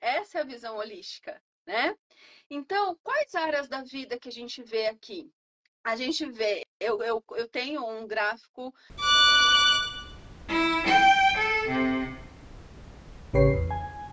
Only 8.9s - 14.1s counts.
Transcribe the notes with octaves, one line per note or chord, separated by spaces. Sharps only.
D6 F#6
E4
G5
A4
C3
A1 C#3 G4 B4 C#5 C7
E2
G#5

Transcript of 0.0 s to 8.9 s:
Essa é a visão holística, né? Então, quais áreas da vida que a gente vê aqui? a gente vê, eu, eu, eu tenho um gráfico